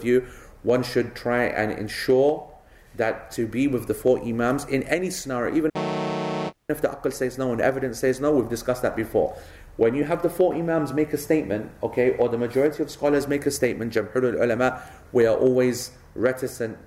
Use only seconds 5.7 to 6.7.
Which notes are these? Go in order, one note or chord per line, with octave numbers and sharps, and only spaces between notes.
D#3 F#3 A3